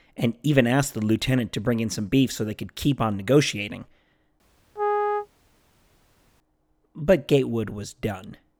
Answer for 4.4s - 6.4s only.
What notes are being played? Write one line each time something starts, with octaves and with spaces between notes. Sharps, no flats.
G#4